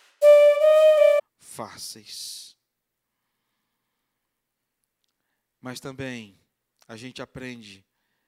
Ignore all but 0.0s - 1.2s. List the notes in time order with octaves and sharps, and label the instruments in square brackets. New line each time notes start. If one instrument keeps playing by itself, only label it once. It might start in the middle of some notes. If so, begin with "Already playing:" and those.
[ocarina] D5
D#5
D5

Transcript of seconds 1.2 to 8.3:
fáceis. Mas também a gente aprende